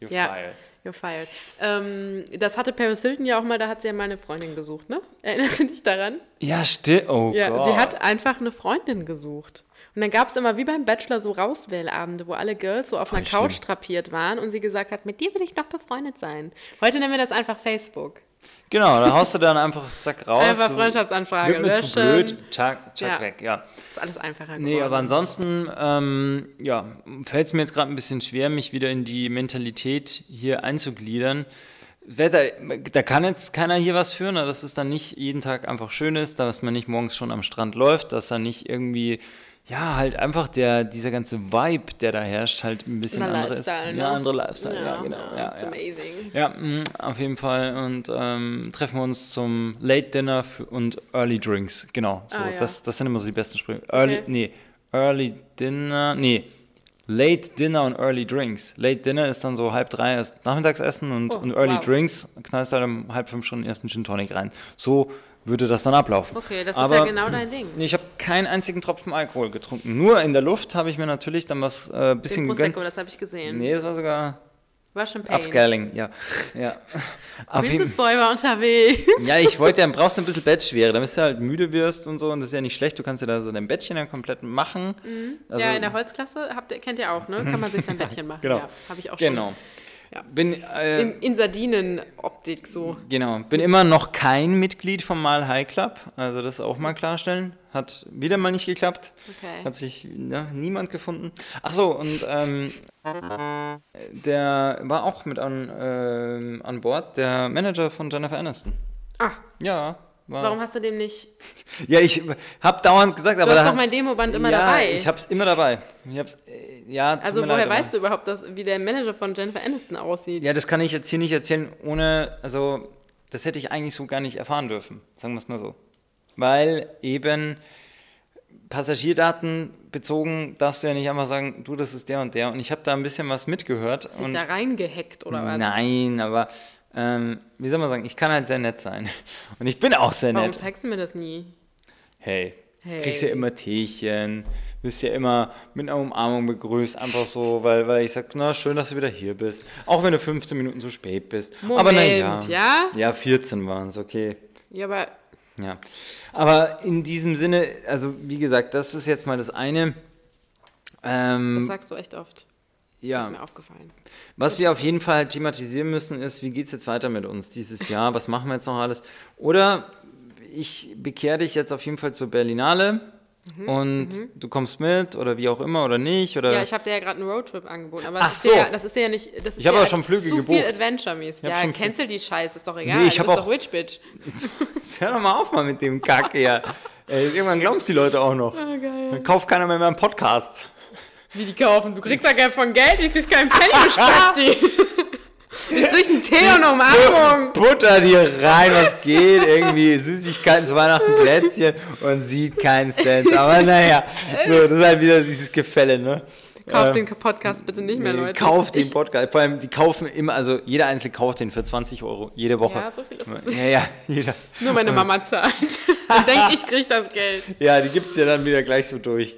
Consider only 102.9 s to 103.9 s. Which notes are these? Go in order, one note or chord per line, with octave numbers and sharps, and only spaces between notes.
D#3
F3
F2
G#2
D3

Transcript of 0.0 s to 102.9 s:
you're ja, fired. You're fired. Ähm, das hatte Paris Hilton ja auch mal, da hat sie ja mal eine Freundin gesucht, ne? Erinnerst du dich daran? ja, still. Oh Ja, Gott. sie hat einfach eine Freundin gesucht. Und dann gab es immer wie beim Bachelor so Rauswählabende, wo alle Girls so auf einer Voll Couch schlimm. drapiert waren und sie gesagt hat, mit dir will ich noch befreundet sein. Heute nennen wir das einfach Facebook. Genau, da haust du dann einfach zack raus. Einfach Freundschaftsanfrage mir zu löschen. blöd. Zack, zack, Ja. weg, ja. Ist alles einfacher Nee, geworden. aber ansonsten, ähm, ja, fällt es mir jetzt gerade ein bisschen schwer, mich wieder in die Mentalität hier einzugliedern. Wetter, da kann jetzt keiner hier was führen, ne? dass es dann nicht jeden Tag einfach schön ist, dass man nicht morgens schon am Strand läuft, dass da nicht irgendwie, ja, halt einfach der, dieser ganze Vibe, der da herrscht, halt ein bisschen anderes. Lifestyle, ne? Ja, andere Lifestyle, ja, genau. Ja, it's ja. amazing. Ja, mh, auf jeden Fall. Und ähm, treffen wir uns zum Late Dinner und Early Drinks. Genau. So, Ah, ja. das, das sind immer so die besten Sprüche. Early, Okay. nee, Early Dinner, nee. Late Dinner und Early Drinks. Late Dinner ist dann so halb drei erst Nachmittagsessen und, Oh, und Early wow. Drinks knallst halt um halb fünf schon erst einen Gin Tonic rein. So würde das dann ablaufen. Okay, das ist Aber, ja genau dein Ding. Nee, ich habe keinen einzigen Tropfen Alkohol getrunken. Nur in der Luft habe ich mir natürlich dann was äh, bisschen Den gegönnt. Prosecco, das habe ich gesehen. Nee, es war sogar Russian Pain. Upscaling, ja. ja. Princess Boy war unterwegs. Ja, ich wollte ja, brauchst du ein bisschen Bettschwere, damit du halt müde wirst und so. Und das ist ja nicht schlecht. Du kannst ja da so dein Bettchen dann komplett machen. Also, ja, in der Holzklasse habt kennt ihr auch, ne? Kann man sich sein Bettchen machen. Genau. Ja, habe ich auch Genau. schon. Ja. Bin, äh, In, in Sardinen-Optik so. genau. Bin immer noch kein Mitglied vom Mal High Club. Also das auch mal klarstellen. Hat wieder mal nicht geklappt. Okay. Hat sich ja, niemand gefunden. Ach so, und ähm,